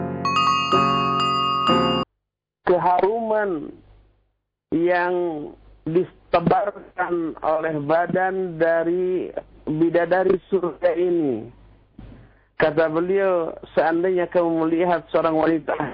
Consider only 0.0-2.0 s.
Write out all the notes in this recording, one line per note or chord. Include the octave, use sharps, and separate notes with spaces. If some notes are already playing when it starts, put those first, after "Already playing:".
Already playing: F#2 C#3 F3 A#3
C#6
D#6
C#6
D#2 C#3 F#3 D#6
D#6
D#2 C#3 F3 C4 F#4 D#6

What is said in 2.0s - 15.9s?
keharuman yang ditebarkan oleh badan dari bidadari surga ini. Kata beliau, seandainya kamu melihat seorang wanita